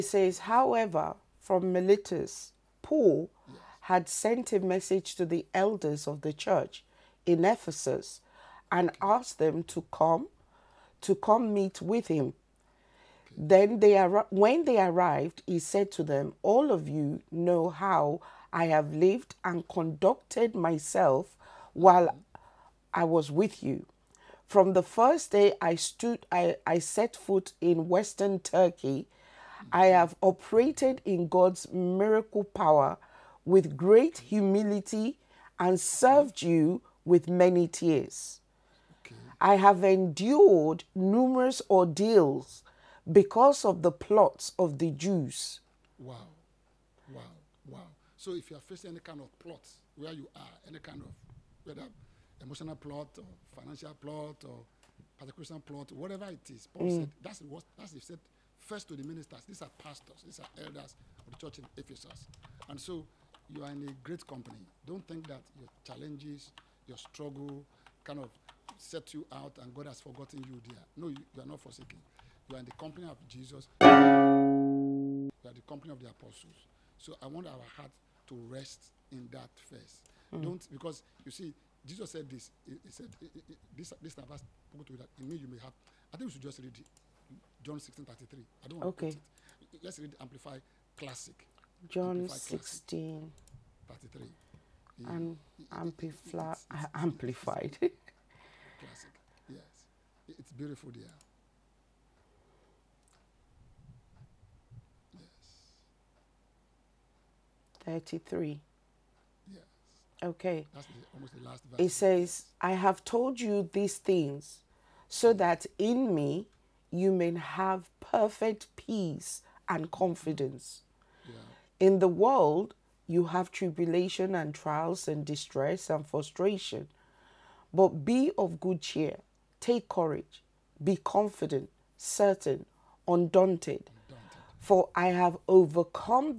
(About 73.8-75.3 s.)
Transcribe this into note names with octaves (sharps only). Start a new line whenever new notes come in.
C#3 D5 F#5